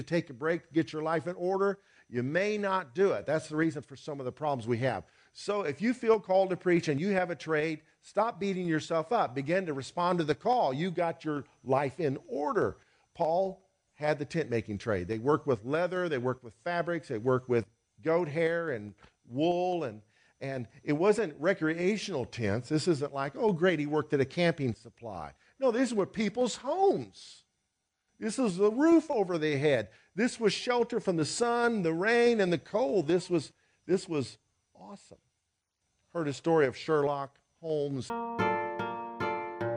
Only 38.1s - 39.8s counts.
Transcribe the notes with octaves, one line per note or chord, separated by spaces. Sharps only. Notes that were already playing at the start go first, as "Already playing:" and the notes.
Already playing: A#3
F4 A4 D5
A#3
F4 A4 D5
A#2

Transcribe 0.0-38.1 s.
to take a break to get your life in order, you may not do it. That's the reason for some of the problems we have. So if you feel called to preach and you have a trade, stop beating yourself up. Begin to respond to the call. You got your life in order. Paul had the tent making trade. They worked with leather, they worked with fabrics, they worked with goat hair and wool and and it wasn't recreational tents. This isn't like, oh great, he worked at a camping supply. No, these were people's homes. This was the roof over their head. This was shelter from the sun, the rain, and the cold. This was this was awesome. Heard a story of Sherlock Holmes